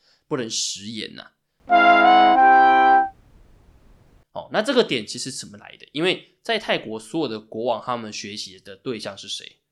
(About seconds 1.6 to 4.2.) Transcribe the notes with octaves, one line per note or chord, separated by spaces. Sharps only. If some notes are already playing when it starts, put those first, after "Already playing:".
G#3 C4 E4 F5
F#5
C4 E4 G4 G5